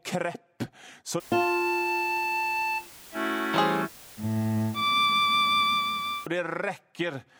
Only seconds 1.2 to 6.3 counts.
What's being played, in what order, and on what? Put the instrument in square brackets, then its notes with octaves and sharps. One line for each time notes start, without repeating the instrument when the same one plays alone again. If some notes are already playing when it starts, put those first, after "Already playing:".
[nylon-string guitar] F4 [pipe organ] A5
[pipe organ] A3 C#4 [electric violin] E4 F#4
[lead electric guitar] E3 G3 [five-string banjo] G#4 C5 C#5
[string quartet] A2
D6